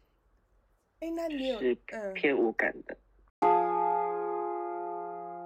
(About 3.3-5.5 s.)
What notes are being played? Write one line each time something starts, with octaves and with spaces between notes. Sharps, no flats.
F3 G#4